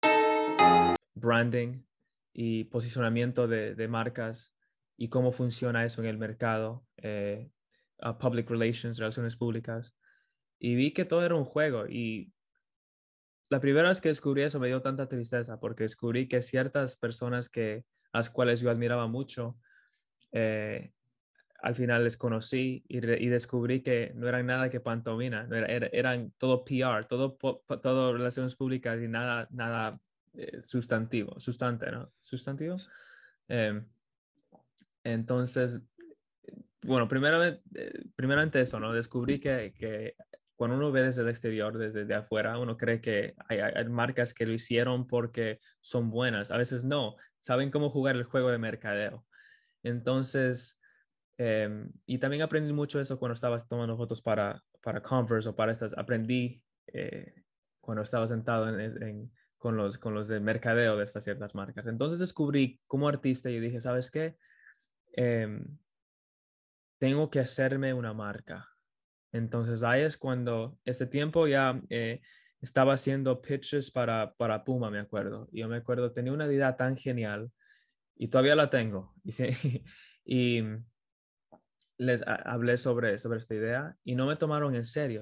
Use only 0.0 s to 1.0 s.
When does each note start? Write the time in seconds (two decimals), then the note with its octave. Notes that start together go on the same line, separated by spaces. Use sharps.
0.03 D#4 A4
0.59 F2 G#4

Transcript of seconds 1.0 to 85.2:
branding y posicionamiento de, de, marcas y cómo funciona eso en el mercado. Eh, public relations, relaciones públicas, y vi que todo era un juego. Y la primera vez que descubrí eso me dio tanta tristeza porque descubrí que ciertas personas que, a las cuales yo admiraba mucho, eh, al final les conocí y, descubrí que no eran nada que pantomina, eran todo PR, todo, todo relaciones públicas y nada, nada eh, sustantivo, sustante, ¿no? Sustantivo. Em, entonces bueno, primeramente, eh, primeramente eso, ¿no? Descubrí que, que, cuando uno ve desde el exterior, desde de afuera, uno cree que hay, marcas que lo hicieron porque son buenas. A veces no, saben cómo jugar el juego de mercadeo. Entonces, em, y también aprendí mucho eso cuando estaba tomando fotos para, para Converse o para estas. Aprendí eh, cuando estaba sentado en, con, los, con los de mercadeo de estas ciertas marcas. Entonces descubrí como artista y dije, ¿sabes qué? Eh, tengo que hacerme una marca. Entonces ahí es cuando ese tiempo ya eh, estaba haciendo pitches para, para Puma, me acuerdo. Y yo me acuerdo, tenía una idea tan genial y todavía la tengo. Y, les hablé sobre, sobre esta idea y no me tomaron en serio.